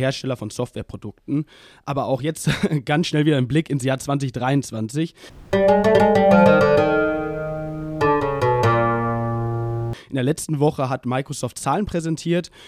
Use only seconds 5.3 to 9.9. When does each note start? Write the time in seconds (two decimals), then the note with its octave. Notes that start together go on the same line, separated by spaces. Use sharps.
5.53 G3
5.68 G#3
5.84 A3
5.95 G3
6.00 G#3
6.15 G3
6.31 F3
6.46 D#3
6.61 D3
6.77 D#3
8.01 D3
8.21 C#3
8.42 B2
8.63 A#2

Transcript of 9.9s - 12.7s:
In der letzten Woche hat Microsoft Zahlen präsentiert